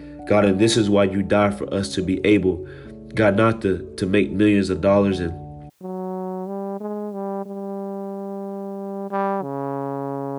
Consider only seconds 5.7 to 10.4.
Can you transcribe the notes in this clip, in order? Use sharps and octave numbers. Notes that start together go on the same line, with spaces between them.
F#3
G3
G#3
G3
G3
G3
C#3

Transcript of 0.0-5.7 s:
God, and this is why you died for us to be able, God, not to, to make millions of dollars and